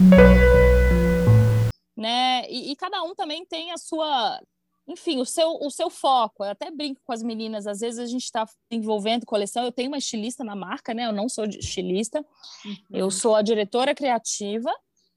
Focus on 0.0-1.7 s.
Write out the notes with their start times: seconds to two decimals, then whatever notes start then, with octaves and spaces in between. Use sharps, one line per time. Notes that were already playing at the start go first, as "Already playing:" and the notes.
Already playing: F#3
0.12 C#5
0.17 B1 B4
0.54 B1
0.91 F3
1.27 A2